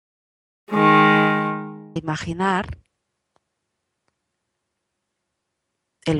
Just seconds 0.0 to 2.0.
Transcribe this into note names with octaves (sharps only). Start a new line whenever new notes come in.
D#3 G#3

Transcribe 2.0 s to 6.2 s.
imaginar el